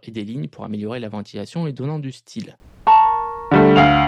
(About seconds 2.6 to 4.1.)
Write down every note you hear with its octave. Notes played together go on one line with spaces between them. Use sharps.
A#4 A5 C#6
D3 G3 A3
D2 F5 F7